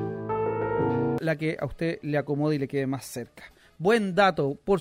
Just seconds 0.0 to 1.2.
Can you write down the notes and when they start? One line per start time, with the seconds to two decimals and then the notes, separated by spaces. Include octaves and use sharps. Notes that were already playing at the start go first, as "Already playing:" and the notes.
Already playing: A2 E3 G4
0.29 A4
0.46 A#4
0.61 A#4
0.78 E2 C#3 E3